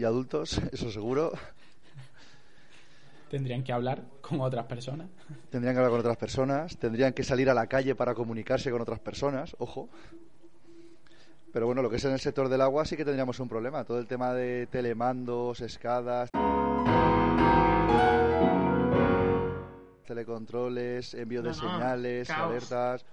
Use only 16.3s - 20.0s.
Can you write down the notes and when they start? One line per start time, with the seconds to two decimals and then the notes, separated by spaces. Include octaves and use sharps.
16.34 C#2 C#3 G#3 B3 A#5
16.78 B5
16.86 G#1 G#2 E3 G#3 B3 A#5
17.38 G#1 G#2 E3 A#5
17.88 E2 B2 A#3 G#5
17.98 F#5
18.07 G#5
18.30 E5
18.40 E2 C#3 F#3 A#3 F#5
18.53 A#4
18.66 B4
18.80 B4
18.92 G#1 F#2 C#3 F#3 A#3 C#5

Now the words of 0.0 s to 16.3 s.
adultos, eso seguro. Tendrían que hablar con otras personas. Tendrían que hablar con otras personas, tendrían que salir a la calle para comunicarse con otras personas, ojo. Pero bueno, lo que es en el sector del agua sí que tendríamos un problema. Todo el tema de telemandos, escadas,